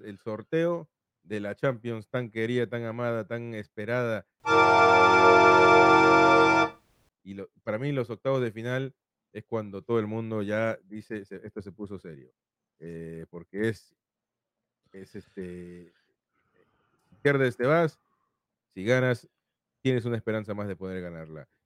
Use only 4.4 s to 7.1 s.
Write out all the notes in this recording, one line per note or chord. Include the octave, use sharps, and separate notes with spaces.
F#2 A2 C#3 A#4 A5 D6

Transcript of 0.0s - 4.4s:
el sorteo de la Champions tan querida, tan amada, tan esperada.